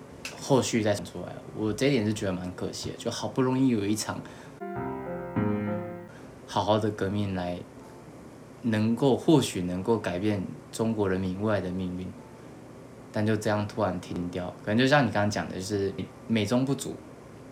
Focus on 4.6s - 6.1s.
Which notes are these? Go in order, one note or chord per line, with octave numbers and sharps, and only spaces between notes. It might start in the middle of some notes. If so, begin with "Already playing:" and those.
Already playing: G3 F4
C2
F3
G#2
F3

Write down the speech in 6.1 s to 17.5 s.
好好的革命来，能够或许能够改变中国人民未来的命运，但就这样突然停掉，可能就像你刚刚讲的，就是美中不足。